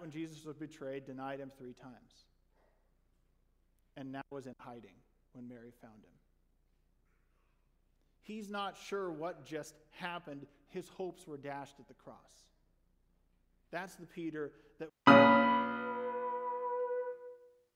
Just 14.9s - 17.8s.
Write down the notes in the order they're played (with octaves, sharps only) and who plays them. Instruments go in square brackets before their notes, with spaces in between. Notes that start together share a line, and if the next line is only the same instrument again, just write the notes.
[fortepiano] A#1 A#2 D#6 [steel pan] C#4 [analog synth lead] B4 [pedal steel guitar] B5 F6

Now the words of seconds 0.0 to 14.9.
when Jesus was betrayed, denied him three times. And now was in hiding when Mary found him. He's not sure what just happened. His hopes were dashed at the cross. That's the Peter that